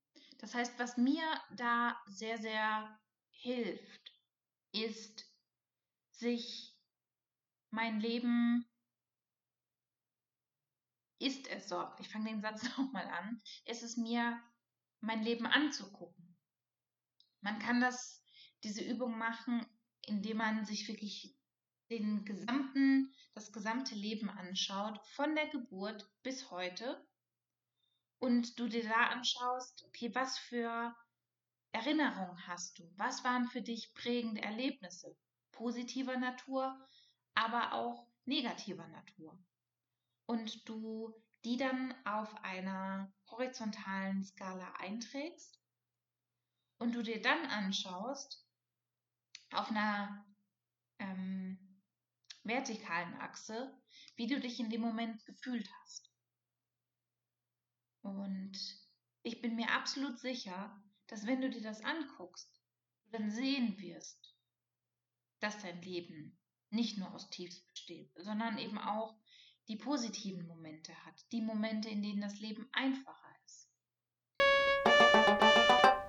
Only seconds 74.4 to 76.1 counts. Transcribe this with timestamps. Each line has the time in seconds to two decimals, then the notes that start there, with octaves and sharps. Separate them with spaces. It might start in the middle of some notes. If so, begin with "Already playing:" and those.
Already playing: C#5
74.86 A#3 D5
75.00 A#3
75.14 A3
75.27 G#3
75.41 A3 D5
75.56 A#3
75.69 B3
75.84 C4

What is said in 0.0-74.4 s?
das heißt, was mir da sehr, sehr hilft, ist, sich mein Leben ist es so, ich fange den Satz nochmal an, ist es mir, mein Leben anzugucken. Man kann das, diese Übung machen, indem man sich wirklich den gesamten, das gesamte Leben anschaut, von der Geburt bis heute. Und du dir da anschaust, okay, was für Erinnerungen hast du? Was waren für dich prägende Erlebnisse? Positiver Natur, aber auch negativer Natur und du die dann auf einer horizontalen Skala einträgst und du dir dann anschaust auf einer ähm, vertikalen Achse, wie du dich in dem Moment gefühlt hast. Und ich bin mir absolut sicher, dass wenn du dir das anguckst, du dann sehen wirst, dass dein Leben nicht nur aus Tiefs besteht, sondern eben auch die positiven Momente hat, die Momente, in denen das Leben einfacher ist.